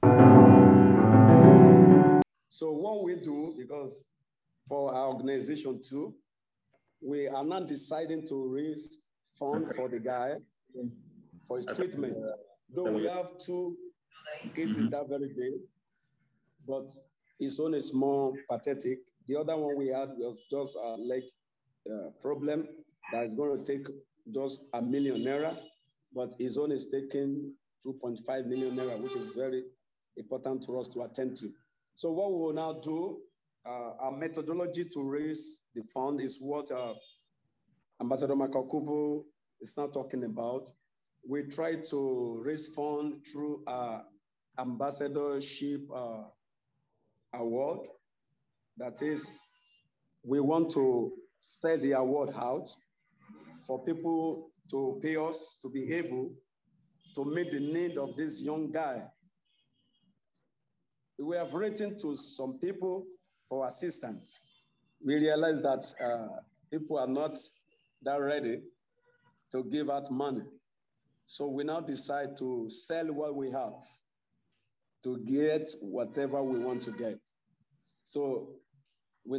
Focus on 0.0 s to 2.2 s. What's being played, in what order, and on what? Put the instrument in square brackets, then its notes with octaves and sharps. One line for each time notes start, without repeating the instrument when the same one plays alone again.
[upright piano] B2 D3
A2 C3
G2 B2
A2
A2 C3
C3 E3
G3
D3 F#3
D3 F#3